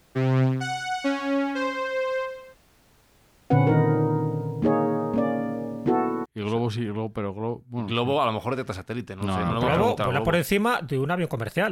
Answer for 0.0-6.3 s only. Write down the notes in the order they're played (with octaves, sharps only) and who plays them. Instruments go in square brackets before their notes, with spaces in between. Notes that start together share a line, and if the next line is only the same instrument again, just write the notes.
[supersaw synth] C3
F#5
C#4
C5
[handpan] A#2 D3 C4 C#4 B4 F#5
D#3 D#4 A#4
A#3 D#4 G#4 C#5
A#3 C#4 D5
B3 E4 F#4 A4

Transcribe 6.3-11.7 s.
Y globo sí, globo, pero globo... Bueno, Globo a lo mejor detecta satélite, no, No, sé. no, No, globo vuela globo. por encima de un avión comercial.